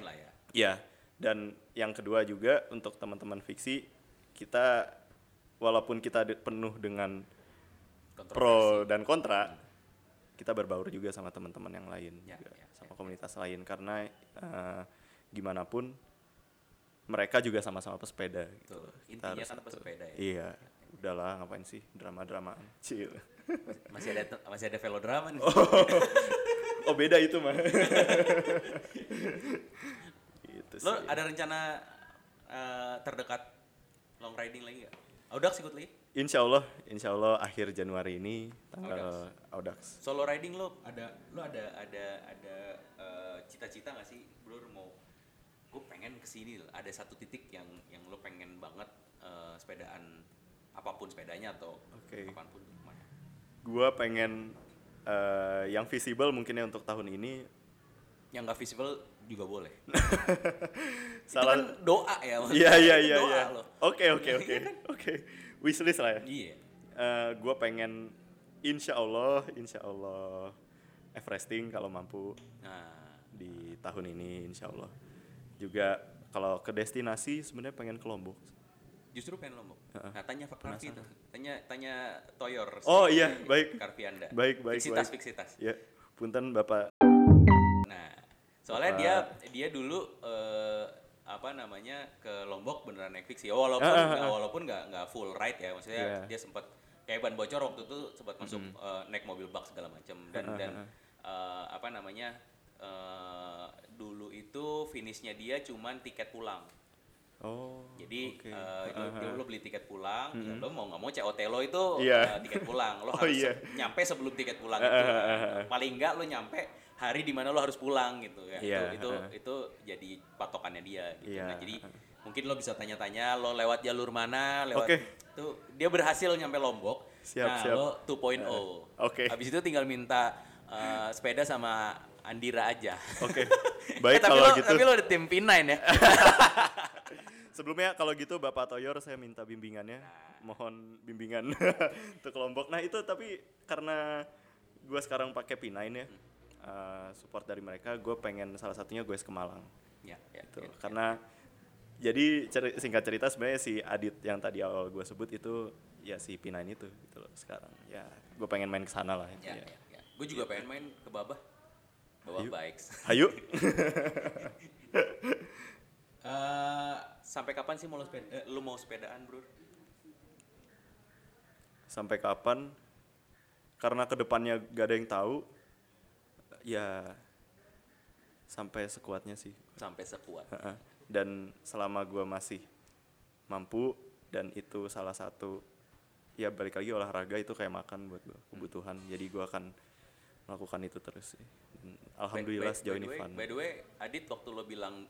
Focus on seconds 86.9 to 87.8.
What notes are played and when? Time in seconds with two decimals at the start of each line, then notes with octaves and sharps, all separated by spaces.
87.01 B3 D4 G4 G5
87.27 F2 G#2 D#3
87.48 G3 A#5 B6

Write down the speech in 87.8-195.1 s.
Nah, soalnya Bapak- dia dia dulu eh, apa namanya ke Lombok beneran naik fiksi. Walaupun ah, nggak- ah. walaupun nggak nggak full ride ya, maksudnya Iya. dia sempat kayak ban bocor waktu itu sempat masuk eh, naik mobil bak segala macam dan ah, dan eh, apa namanya eh, dulu itu finishnya dia cuman tiket pulang. Oh. Jadi eh, lo, Ah, ah. lo beli tiket pulang, ya lo mau nggak mau COT lo itu Iya. eh, tiket pulang. Lo Oh, harus se- nyampe sebelum tiket pulang itu. ah, ah, ah. Paling nggak lo nyampe hari di mana lo harus pulang gitu ya. Iya, Itu itu itu jadi patokannya dia gitu. Iya, Nah, jadi mungkin lo bisa tanya-tanya lo lewat jalur mana, lewat Oke. tuh dia berhasil nyampe Lombok. Siap, nah, siap. lo 2.0. Ah, oke. Habis itu tinggal minta eh, sepeda sama Andira aja. Oke. Baik Eh, tapi kalau lo, gitu. Tapi lo ada tim P9 ya. Sebelumnya kalau gitu Bapak Toyor saya minta bimbingannya. Mohon bimbingan untuk Lombok. Nah, itu tapi karena gue sekarang pakai P9 ya. eh, support dari mereka, gue pengen salah satunya gue ke Malang. ya, ya, Gitu. ya. Karena jadi ceri- singkat cerita sebenarnya si Adit yang tadi awal gue sebut itu ya si P9 itu gitu loh sekarang. Ya, gue pengen main ke sana lah Ya, intinya. ya, ya. Gue juga pengen main ke Babah. Babah Ayo. Bikes. Hayu. Eh, sampai kapan sih mau lo sepeda? eh, lu mau sepedaan, Bro? Sampai kapan? Karena ke depannya gak ada yang tahu. Ya sampai sekuatnya sih. Sampai sekuat. Dan selama gue masih mampu dan itu salah satu ya balik lagi olahraga itu kayak makan buat gue kebutuhan jadi gue akan melakukan itu terus sih Dan alhamdulillah By- by- sejauh by ini way- fun By the way, Adit waktu lo bilang